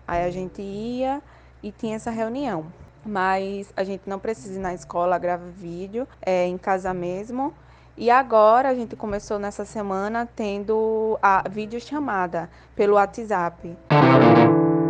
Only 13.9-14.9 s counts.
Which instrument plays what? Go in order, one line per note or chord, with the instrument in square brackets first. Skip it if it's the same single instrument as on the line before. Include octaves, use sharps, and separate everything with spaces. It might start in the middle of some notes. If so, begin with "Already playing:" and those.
[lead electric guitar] D3
[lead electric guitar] C3 [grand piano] E3
[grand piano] D3
[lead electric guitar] A#2
[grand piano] E3
[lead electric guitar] A#2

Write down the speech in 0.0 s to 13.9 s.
Aí a gente ia e tinha essa reunião. Mas a gente não precisa ir na escola gravar vídeo, é em casa mesmo. E agora a gente começou nessa semana tendo a videochamada pelo WhatsApp.